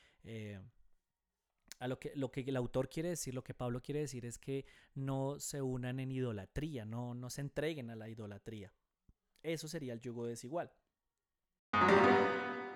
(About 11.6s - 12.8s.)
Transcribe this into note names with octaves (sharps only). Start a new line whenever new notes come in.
G#2
F#3
G3
A#2
B3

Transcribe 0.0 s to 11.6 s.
eh, a lo que, el autor quiere decir, lo que Pablo quiere decir es que no se unan en idolatría, no se entreguen a la idolatría. Eso sería el yugo desigual.